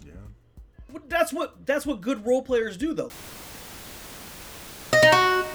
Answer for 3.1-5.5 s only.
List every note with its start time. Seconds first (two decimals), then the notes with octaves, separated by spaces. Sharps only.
4.93 D#5
5.03 D#4
5.12 F#4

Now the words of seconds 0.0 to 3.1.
Yeah. That's what that's what good role players do though.